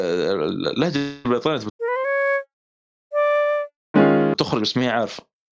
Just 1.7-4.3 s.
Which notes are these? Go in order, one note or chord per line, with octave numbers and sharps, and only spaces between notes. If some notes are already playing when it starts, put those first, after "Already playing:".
A#4
B4
C5
C#5
D5
D#3 G#3 C#4 F4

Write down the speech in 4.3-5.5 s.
تخرج بس ما هي عارفة.